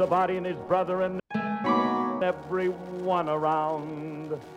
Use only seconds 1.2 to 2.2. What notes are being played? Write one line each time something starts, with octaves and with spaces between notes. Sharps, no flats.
A3 G#5
F#3 A#3 B3 D#4 C#5 B5 D6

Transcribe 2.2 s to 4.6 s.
everyone around